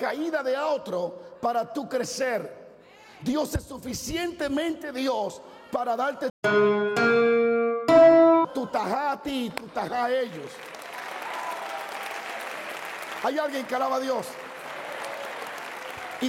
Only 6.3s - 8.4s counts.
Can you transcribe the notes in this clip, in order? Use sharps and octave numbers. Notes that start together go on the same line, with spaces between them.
G#3
A#3
E4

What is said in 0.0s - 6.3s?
caída de otro para tú crecer. Dios es suficientemente Dios para darte